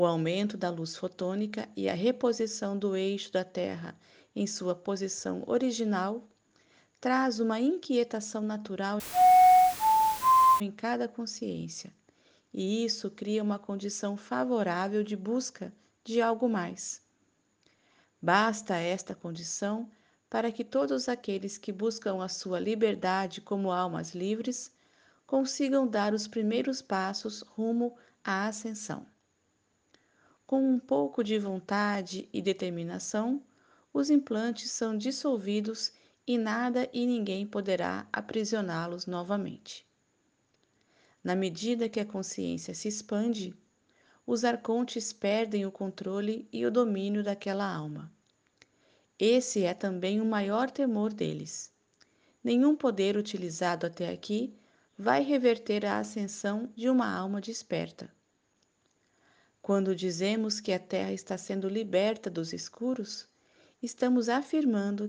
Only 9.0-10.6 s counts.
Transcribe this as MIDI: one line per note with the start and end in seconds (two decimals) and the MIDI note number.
9.14 9.67 78
9.81 10.09 81
10.22 10.53 84